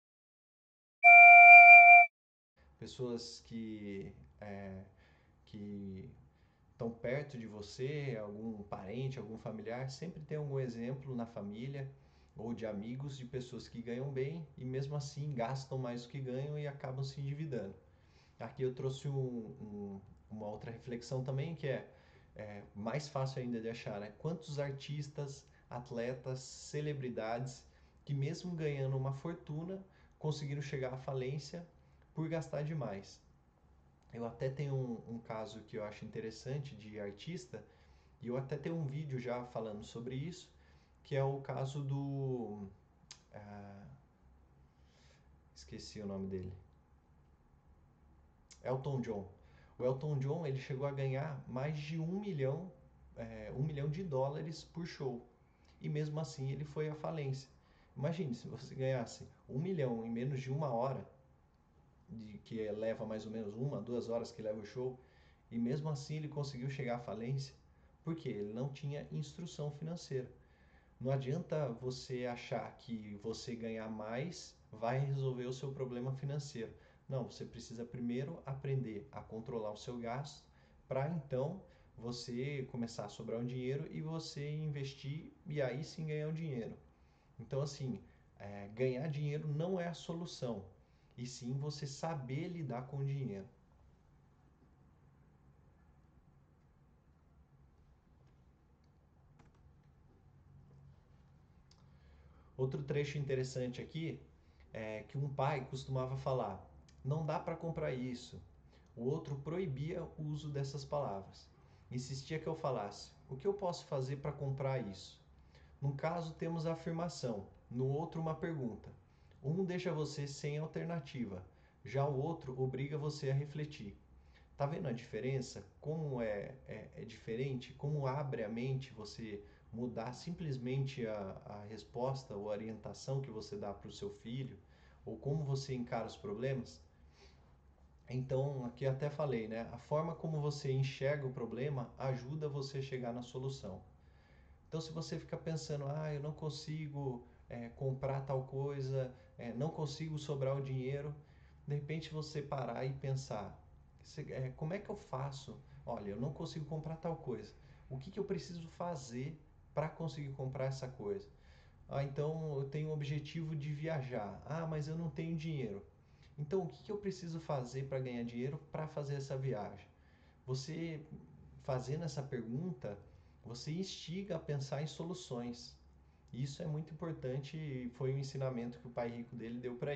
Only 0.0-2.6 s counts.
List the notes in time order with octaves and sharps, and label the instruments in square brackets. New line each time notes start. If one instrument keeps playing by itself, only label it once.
[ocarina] F5 [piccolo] D7